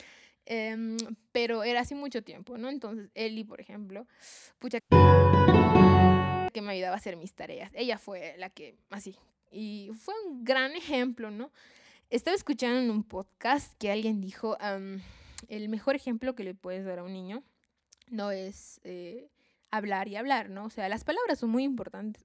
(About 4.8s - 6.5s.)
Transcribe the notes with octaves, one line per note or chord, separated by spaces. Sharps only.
F#2 C#3 F#3 B4
B4
F#4
A4
F#2 C#3 F#3 F#4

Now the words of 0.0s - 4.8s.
Em, pero era así mucho tiempo, ¿no? Entonces, Eli, por ejemplo, pucha